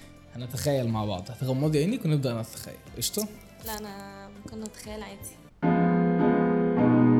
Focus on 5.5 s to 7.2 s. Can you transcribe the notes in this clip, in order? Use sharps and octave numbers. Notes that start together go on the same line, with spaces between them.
F3 G#3 B3
F3 G#3 B3
B2 G#3 B3 D#4